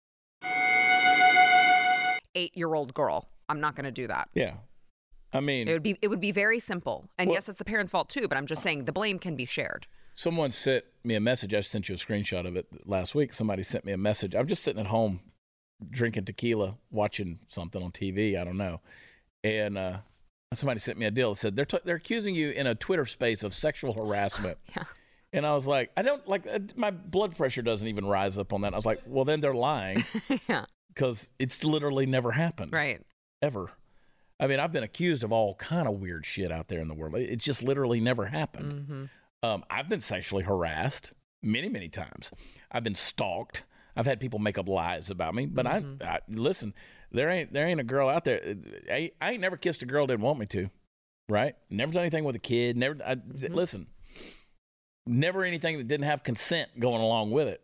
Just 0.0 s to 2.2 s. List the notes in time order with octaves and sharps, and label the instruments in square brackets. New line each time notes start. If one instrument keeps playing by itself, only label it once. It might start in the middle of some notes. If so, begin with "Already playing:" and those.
[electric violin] F#5 C7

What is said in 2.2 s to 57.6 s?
eight year old girl. I'm not going to do that. Yeah. I mean, It would be it would be very simple. And Well- yes, it's the parents' fault too, but I'm just saying the blame can be shared. Someone sent me a message. I sent you a screenshot of it last week. Somebody sent me a message. I'm just sitting at home drinking tequila, watching something on TV. I don't know. And uh, somebody sent me a deal that said they're, t- they're accusing you in a Twitter space of sexual harassment. Yeah. And I was like, I don't like uh, my blood pressure doesn't even rise up on that. I was like, well, then they're lying yeah. because it's literally never happened Right. ever. I mean, I've been accused of all kind of weird shit out there in the world. It just literally never happened. Mm-hmm. Um, I've been sexually harassed many, many times. I've been stalked. I've had people make up lies about me. But I, I listen. There ain't there ain't a girl out there. I, I ain't never kissed a girl that didn't want me to. Right? Never done anything with a kid. Never. I, Listen. Never anything that didn't have consent going along with it.